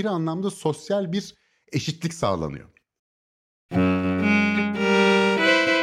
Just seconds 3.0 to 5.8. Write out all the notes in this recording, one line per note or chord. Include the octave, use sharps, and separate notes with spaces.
F#2
G#3
G3 A#4
E4 B4 C5